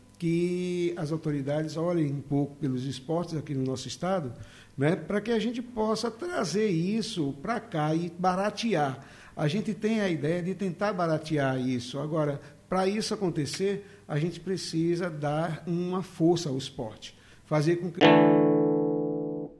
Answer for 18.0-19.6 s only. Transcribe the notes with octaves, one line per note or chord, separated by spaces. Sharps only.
D3 E3 A3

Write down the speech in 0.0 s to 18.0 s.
que as autoridades olhem um pouco pelos esportes aqui no nosso estado, né? Para que a gente possa trazer isso para cá e baratear. A gente tem a ideia de tentar baratear isso. Agora, para isso acontecer, a gente precisa dar uma força ao esporte fazer com que